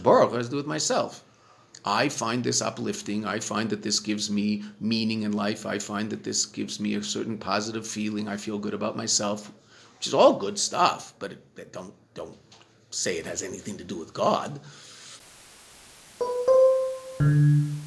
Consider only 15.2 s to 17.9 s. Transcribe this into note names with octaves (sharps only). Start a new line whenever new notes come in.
B4
C5
D3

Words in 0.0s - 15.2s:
Baruch. It has to do with myself. I find this uplifting. I find that this gives me meaning in life. I find that this gives me a certain positive feeling. I feel good about myself, which is all good stuff. But it, don't don't say it has anything to do with God.